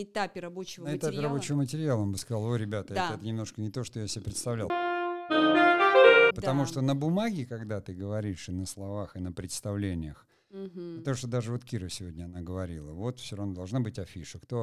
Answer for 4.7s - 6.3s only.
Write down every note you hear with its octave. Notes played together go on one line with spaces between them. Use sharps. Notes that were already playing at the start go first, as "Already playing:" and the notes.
Already playing: F4
F2 D3 F3 D#4
F4
G4
C5
D3 F3 A#4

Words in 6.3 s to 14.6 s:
Потому да. что на бумаге, когда ты говоришь и на словах, и на представлениях, Угу. Потому что даже вот Кира сегодня она говорила, вот все равно должна быть афиша, кто